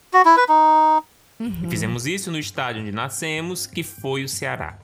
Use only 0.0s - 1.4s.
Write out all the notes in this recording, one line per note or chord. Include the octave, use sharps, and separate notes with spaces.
F#4
E4
B4
D#4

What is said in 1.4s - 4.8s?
E fizemos isso no estádio onde nascemos, que foi o Ceará.